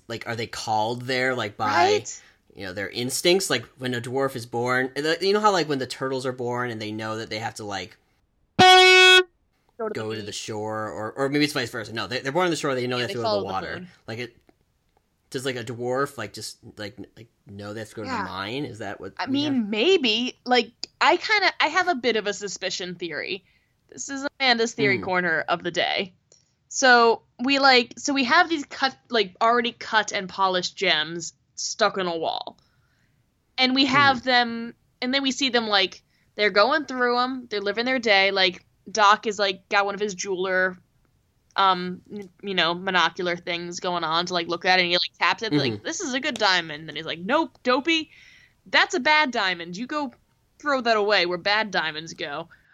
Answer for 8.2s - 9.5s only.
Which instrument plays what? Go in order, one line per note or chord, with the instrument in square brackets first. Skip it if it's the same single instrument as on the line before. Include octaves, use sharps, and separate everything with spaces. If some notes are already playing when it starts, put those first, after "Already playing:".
[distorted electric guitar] F#4